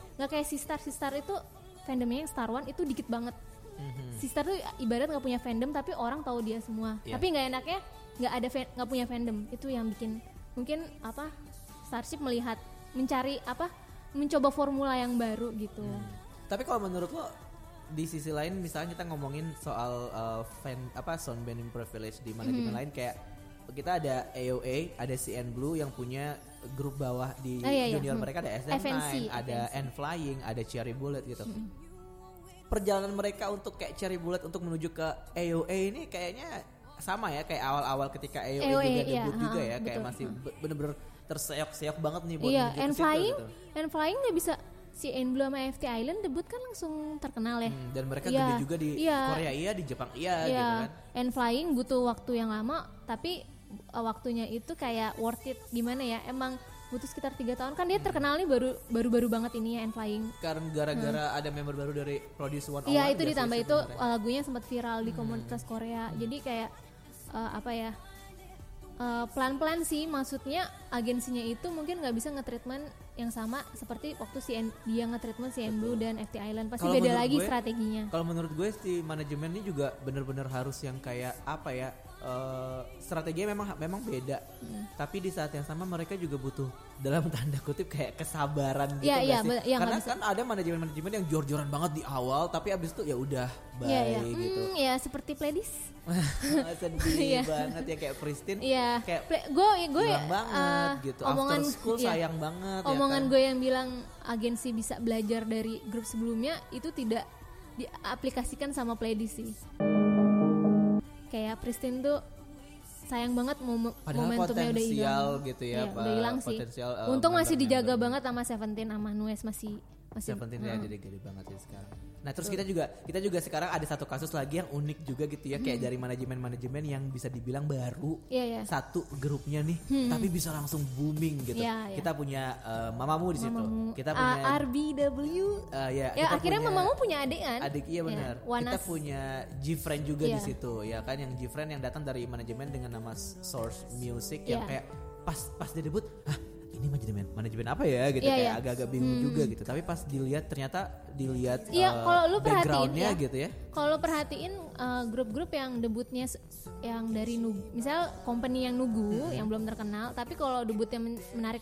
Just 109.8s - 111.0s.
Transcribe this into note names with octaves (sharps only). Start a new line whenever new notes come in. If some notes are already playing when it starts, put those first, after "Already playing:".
Already playing: D#3 G#3 D5
G#3
G#3
D#3
G#3